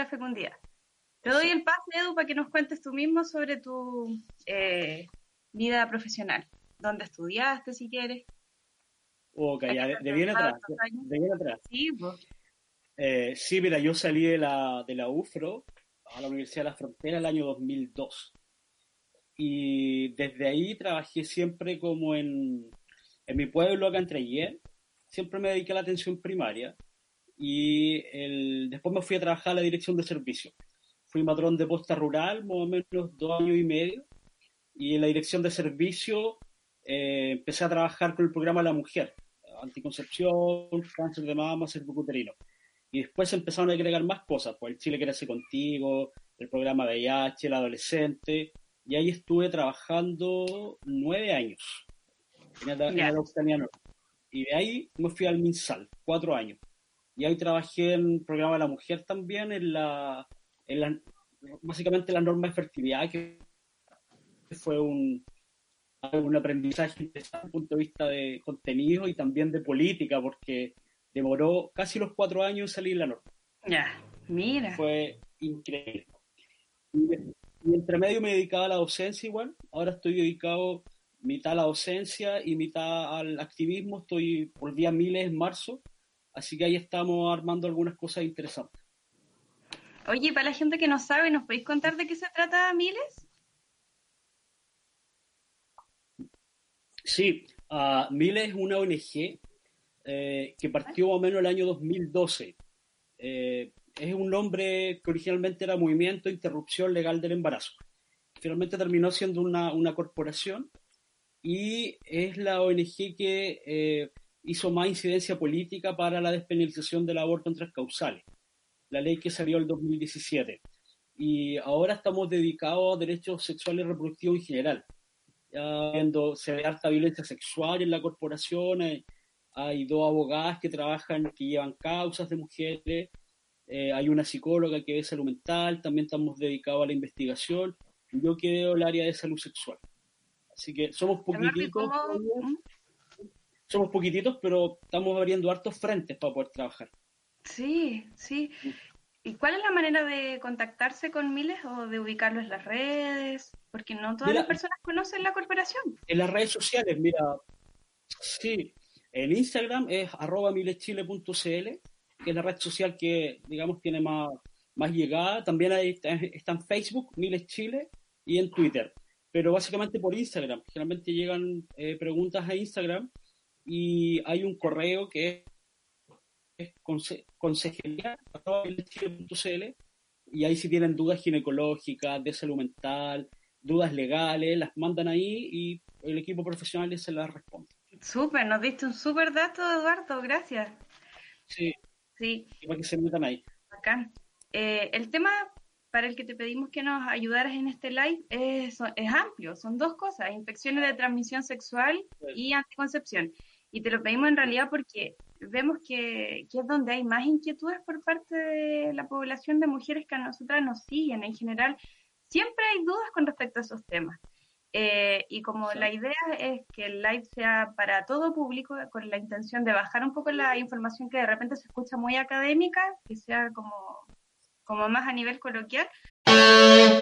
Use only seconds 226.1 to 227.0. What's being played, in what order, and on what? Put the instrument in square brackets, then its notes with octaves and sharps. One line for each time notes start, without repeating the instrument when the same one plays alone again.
[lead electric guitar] A3 [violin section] C#5